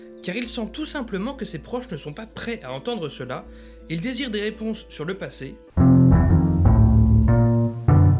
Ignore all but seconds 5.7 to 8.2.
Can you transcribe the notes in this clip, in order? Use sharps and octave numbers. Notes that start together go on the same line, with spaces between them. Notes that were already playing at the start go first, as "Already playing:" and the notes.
F2 C3
F#1 E2 G#2 E3
F2 D#3
G#1 C#2 A2
A#2
F#2 B2 D3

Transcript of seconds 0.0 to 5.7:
car il sent tout simplement que ses proches ne sont pas prêts à entendre cela, il désire des réponses sur le passé,